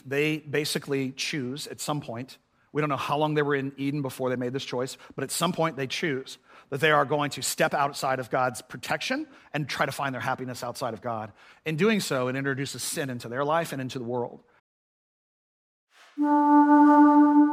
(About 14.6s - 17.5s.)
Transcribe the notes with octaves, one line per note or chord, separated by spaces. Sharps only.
D4